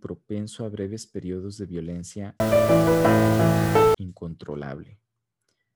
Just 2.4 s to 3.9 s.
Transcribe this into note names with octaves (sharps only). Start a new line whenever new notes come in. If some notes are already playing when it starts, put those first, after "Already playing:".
Already playing: A2 E5
D5
E3 D5
B4
A2
E3
A4